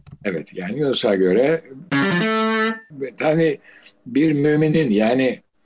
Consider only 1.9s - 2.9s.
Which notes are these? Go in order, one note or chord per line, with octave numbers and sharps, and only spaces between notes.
C#3
G3
F3
A3